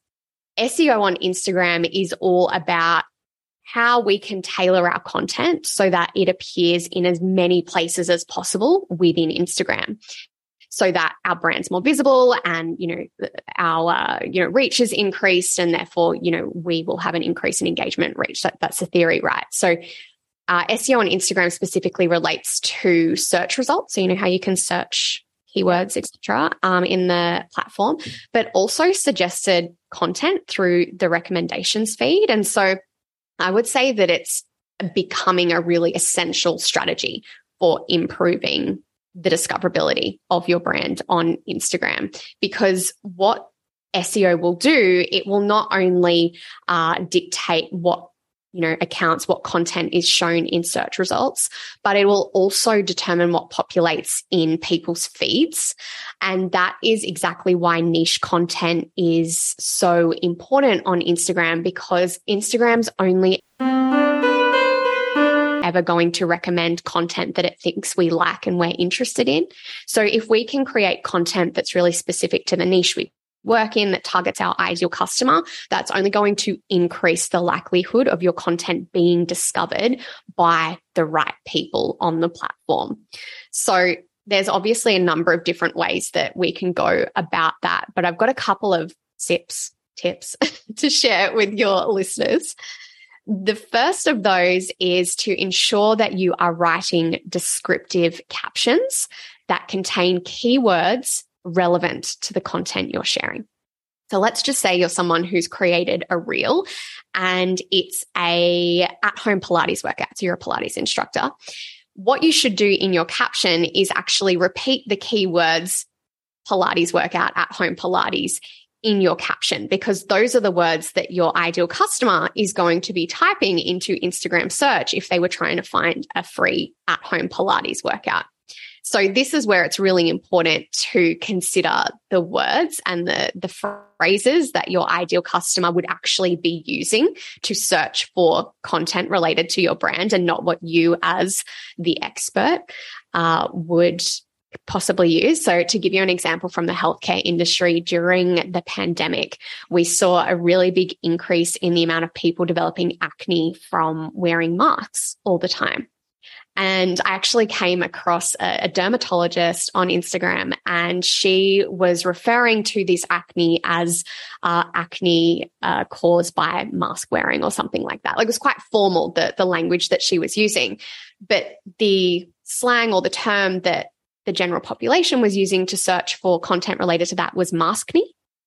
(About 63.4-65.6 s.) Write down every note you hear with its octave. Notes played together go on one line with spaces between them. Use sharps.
C4
D4
B4
C5
B4
D4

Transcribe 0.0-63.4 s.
SEO on Instagram is all about how we can tailor our content so that it appears in as many places as possible within Instagram. So that our brand's more visible and you know our uh, you know reach is increased and therefore you know we will have an increase in engagement reach. That, that's the theory right? So uh, SEO on Instagram specifically relates to search results. So you know how you can search keywords, etc., um, in the platform, but also suggested content through the recommendations feed. And so I would say that it's becoming a really essential strategy for improving the discoverability of your brand on Instagram because what SEO will do, it will not only uh, dictate what you know, accounts what content is shown in search results, but it will also determine what populates in people's feeds. And that is exactly why niche content is so important on Instagram because Instagram's only